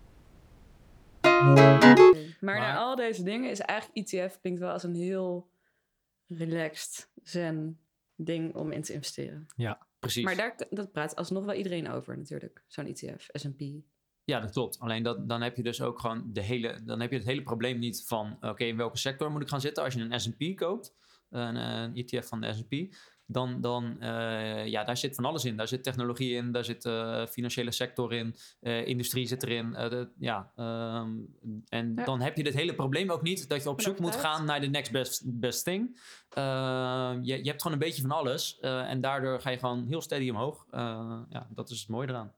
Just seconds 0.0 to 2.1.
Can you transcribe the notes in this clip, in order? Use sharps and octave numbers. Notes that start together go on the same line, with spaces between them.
F4 D#5
C#3
A3 E4 G#4
A#2 C#3 G#3 B3
F#4 G#4 A4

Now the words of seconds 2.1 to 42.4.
Maar, Maar- na al deze dingen is eigenlijk ETF klinkt wel als een heel relaxed, zen ding om in te investeren. Precies. Maar daar, dat praat alsnog wel iedereen over natuurlijk. Zo'n ETF, S&P. Ja, dat klopt. Alleen dat, dan heb je dus ook gewoon de hele, dan heb je het hele probleem niet van, oké, in welke sector moet ik gaan zitten? Als je een S&P koopt, een, eh, een ETF van de S&P, dan, dan eh, ja, daar zit van alles in. Daar zit technologie in, daar zit eh, financiële sector in, eh, industrie zit erin. de- ja, ehm, en Ja. dan heb je dit hele probleem ook niet dat je op zoek moet gaan naar de next best, best thing. Ehm, je, je hebt gewoon een beetje van alles eh, en daardoor ga je gewoon heel steady omhoog. Eh, ja, dat is het mooie eraan.